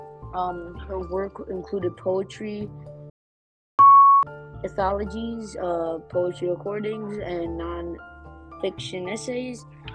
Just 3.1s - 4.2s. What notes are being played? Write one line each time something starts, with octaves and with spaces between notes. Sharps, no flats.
C#6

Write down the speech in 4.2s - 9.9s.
anthologies uh poetry recordings and non-fiction essays